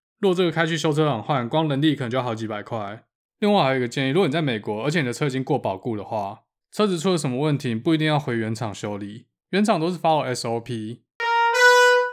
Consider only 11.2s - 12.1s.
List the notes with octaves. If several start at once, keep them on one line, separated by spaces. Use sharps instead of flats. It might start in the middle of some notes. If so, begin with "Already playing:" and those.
Already playing: A#4
B4